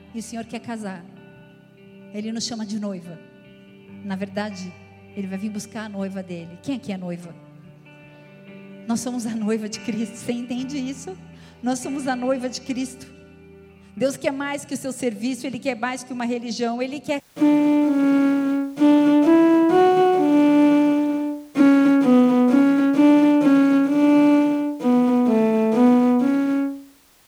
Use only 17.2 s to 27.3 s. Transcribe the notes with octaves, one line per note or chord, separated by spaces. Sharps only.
D4
C#4
D4
E4
F#4
D4
C#4
B3
C#4
D4
C#4
D4
B3
A3
B3
C#4